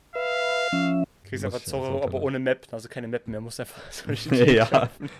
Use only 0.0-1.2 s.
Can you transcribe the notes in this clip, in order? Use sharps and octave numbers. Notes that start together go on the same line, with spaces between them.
B4 E5 F5
F3 C#4 E5